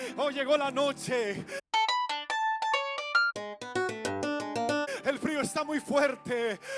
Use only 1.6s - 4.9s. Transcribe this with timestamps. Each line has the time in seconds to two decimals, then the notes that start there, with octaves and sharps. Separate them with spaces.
1.74 A4
1.89 B5
2.09 D4
2.30 A5
2.62 A5
2.73 C#5
2.98 D5
3.15 F6
3.36 G#3
3.61 B3
3.75 F#4
3.89 A3
4.05 G2
4.23 D4
4.40 G#3
4.56 A#3
4.69 D4